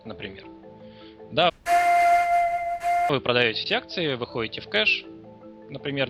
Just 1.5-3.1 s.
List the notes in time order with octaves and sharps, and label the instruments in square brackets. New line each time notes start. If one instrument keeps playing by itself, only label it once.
[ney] F5
F5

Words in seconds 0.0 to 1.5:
например. Да,